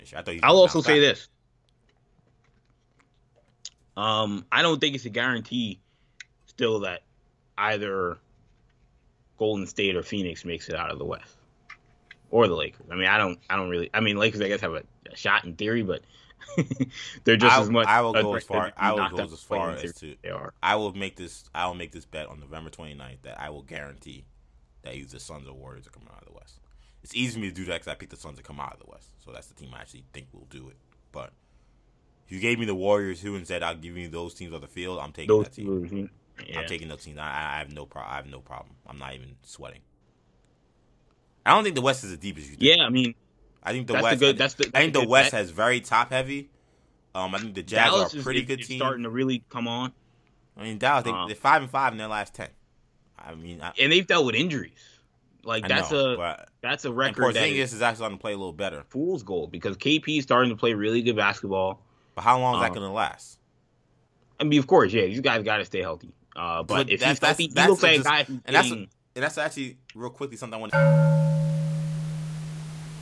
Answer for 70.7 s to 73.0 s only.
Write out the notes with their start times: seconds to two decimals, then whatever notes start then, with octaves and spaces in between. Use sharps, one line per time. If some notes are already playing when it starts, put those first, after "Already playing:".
70.73 D#3 C#5 A5 F6